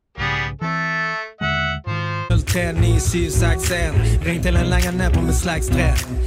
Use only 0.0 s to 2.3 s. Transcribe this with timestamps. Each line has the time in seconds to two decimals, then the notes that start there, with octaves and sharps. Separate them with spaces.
0.18 B1 G#2 C#3 G3 B3 G#4
0.62 E3 A3 C4 A4
1.41 D#2 D3 G#3 E5 F#5
1.87 G#2 D#3 F3 C5